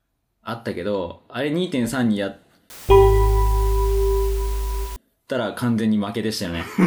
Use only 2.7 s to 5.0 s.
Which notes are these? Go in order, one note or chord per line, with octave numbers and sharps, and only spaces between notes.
G#1 G4 B5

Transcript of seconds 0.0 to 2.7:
あったけど、あれ2.3にやっ